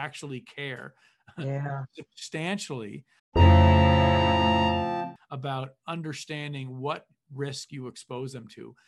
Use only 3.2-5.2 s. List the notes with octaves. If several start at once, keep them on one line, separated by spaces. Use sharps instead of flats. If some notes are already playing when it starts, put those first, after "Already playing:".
F2 A2 C#3 F3 C4 E4 A5 A#5